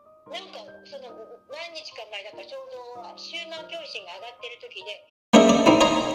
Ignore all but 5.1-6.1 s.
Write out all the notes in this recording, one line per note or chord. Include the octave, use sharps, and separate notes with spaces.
A#3 C#4 D4 G#4 D#5 E5
D5
C4 D#4 E4
C#5 D#5 G#5 A#5 C6